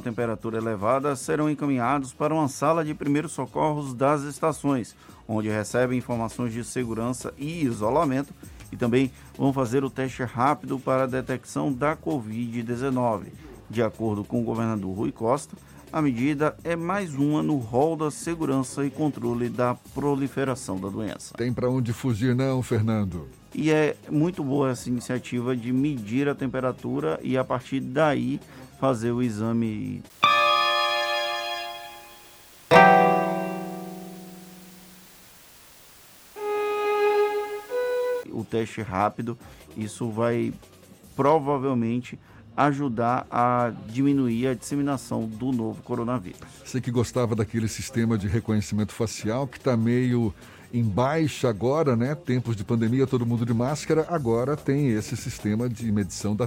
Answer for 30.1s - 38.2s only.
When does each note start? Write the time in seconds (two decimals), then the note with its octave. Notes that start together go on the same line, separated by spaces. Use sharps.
30.24 F4 D5 G#5 D6 D#6
32.71 E3 F#3 G4
36.39 G#4
37.71 B4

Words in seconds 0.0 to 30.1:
temperatura elevada serão encaminhados para uma sala de primeiros socorros das estações, onde recebem informações de segurança e isolamento e também vão fazer o teste rápido para a detecção da Covid-19. De acordo com o governador Rui Costa, a medida é mais uma no rol da segurança e controle da proliferação da doença. Tem para onde fugir não, Fernando? E é muito boa essa iniciativa de medir a temperatura e a partir daí fazer o exame,